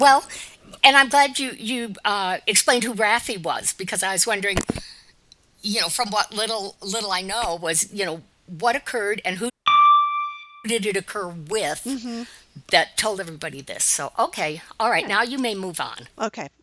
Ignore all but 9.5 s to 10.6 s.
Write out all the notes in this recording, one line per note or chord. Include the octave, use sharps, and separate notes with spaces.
D6